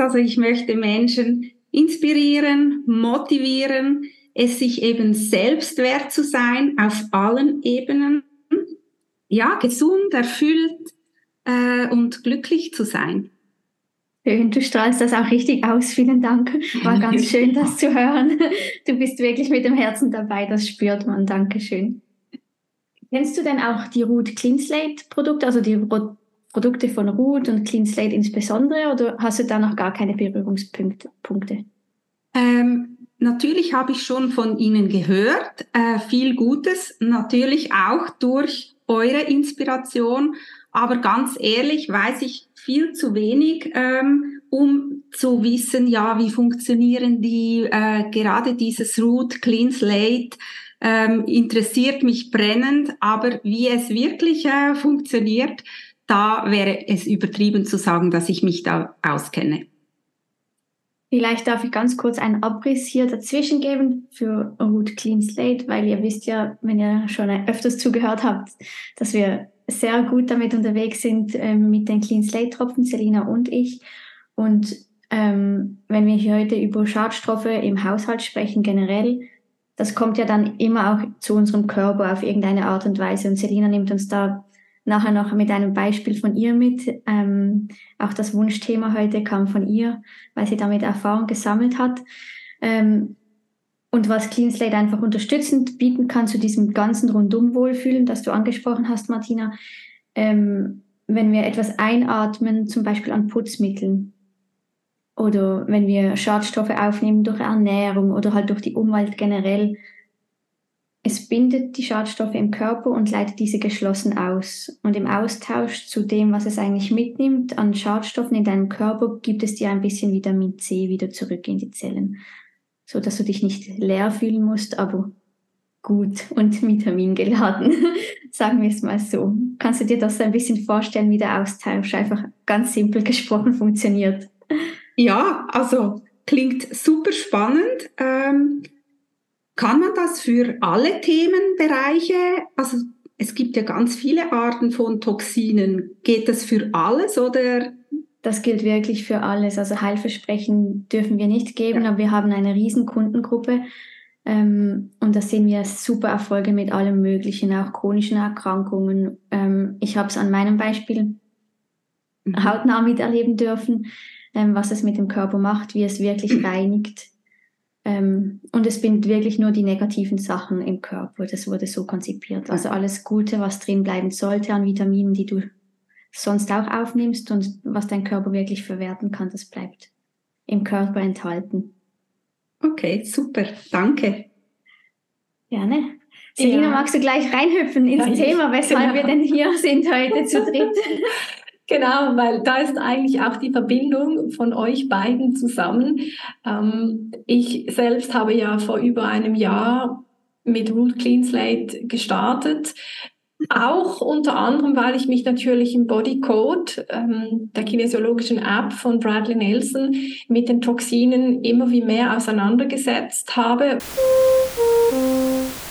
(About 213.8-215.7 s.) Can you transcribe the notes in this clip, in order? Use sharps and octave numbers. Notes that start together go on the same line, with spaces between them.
C5
A#4
C4